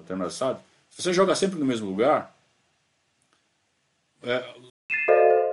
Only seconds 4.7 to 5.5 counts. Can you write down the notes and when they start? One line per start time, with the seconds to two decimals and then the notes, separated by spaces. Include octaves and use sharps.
4.90 A6 C7 D#7 E7
5.08 F#4 A4 C5 D5 D#5 F5
5.30 C5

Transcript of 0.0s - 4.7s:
determinado estádio, se você joga sempre no mesmo lugar, é,